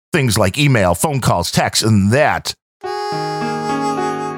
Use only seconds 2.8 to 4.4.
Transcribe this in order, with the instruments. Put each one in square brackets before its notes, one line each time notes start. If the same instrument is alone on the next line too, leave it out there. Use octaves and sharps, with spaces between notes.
[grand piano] F#4 [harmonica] G#4
[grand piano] D#3
A#3
C#4
F#4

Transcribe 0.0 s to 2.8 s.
things like email, phone calls, texts, and that.